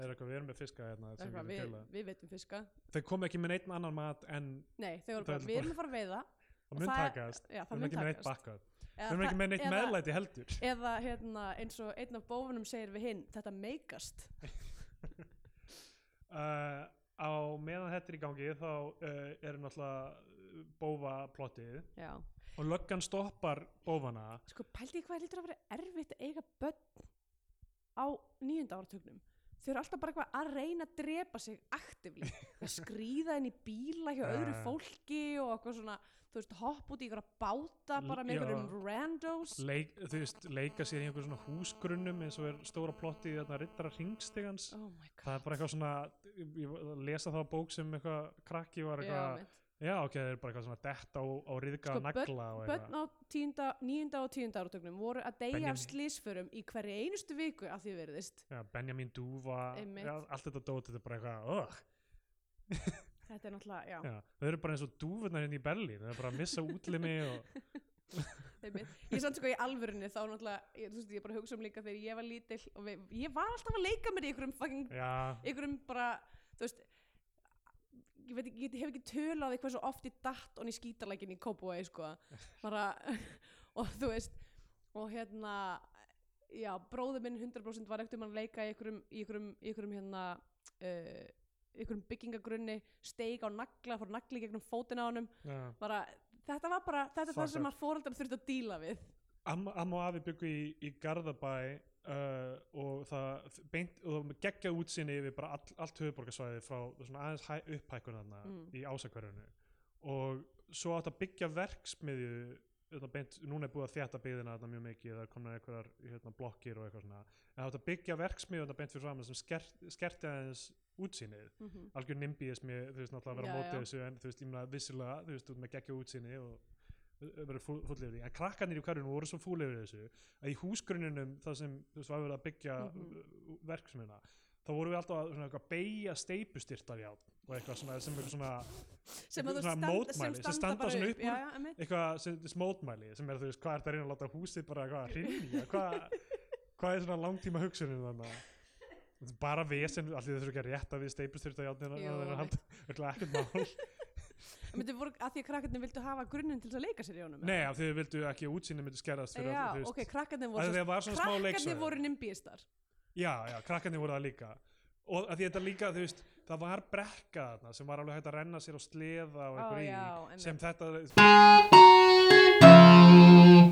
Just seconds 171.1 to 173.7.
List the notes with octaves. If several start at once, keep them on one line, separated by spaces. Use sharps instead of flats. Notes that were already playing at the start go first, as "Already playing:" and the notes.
G#3 G#4
F#4 A#5
G#4
C#3 F3 E5